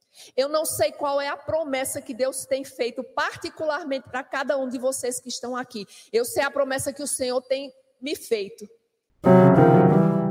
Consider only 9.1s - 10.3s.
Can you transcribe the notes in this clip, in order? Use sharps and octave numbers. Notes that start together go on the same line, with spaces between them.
C3 F#3
C#3
D#3 F3
F#3
E3 G3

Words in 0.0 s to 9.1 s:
Eu não sei qual é a promessa que Deus tem feito, particularmente para cada um de vocês que estão aqui. Eu sei a promessa que o Senhor tem me feito.